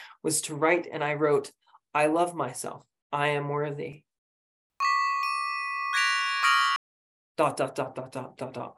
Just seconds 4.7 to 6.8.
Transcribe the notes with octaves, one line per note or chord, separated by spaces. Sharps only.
C#6 D6 B6
D#7
F#6 G#6 A#6 B6 D7 F7
C#6 D#6 F6 A#6 D7 F#7